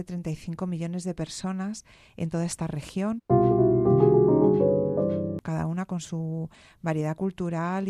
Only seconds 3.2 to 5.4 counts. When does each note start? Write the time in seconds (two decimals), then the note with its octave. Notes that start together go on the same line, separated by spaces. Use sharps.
3.29 C2 B2 F4 G4
3.51 G4
3.58 E4 F#4
3.85 C2 C3 D#3 F4 G4
4.00 F#4 G#4
4.14 F#4 G#4
4.28 C#4 D#4
4.41 G2 D3 F#4 G#4
4.60 B4 C#5
4.97 G2 E3 C5 D5